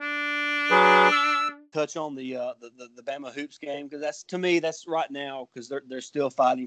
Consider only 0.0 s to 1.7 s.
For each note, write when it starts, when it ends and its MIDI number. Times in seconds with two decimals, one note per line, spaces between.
0.01 1.64 62
0.70 1.08 54
0.70 1.08 68
0.70 1.08 71
1.12 1.48 88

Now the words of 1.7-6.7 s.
touch on the uh, the, the, the Bama hoops game because that's to me that's right now because they're they're still fighting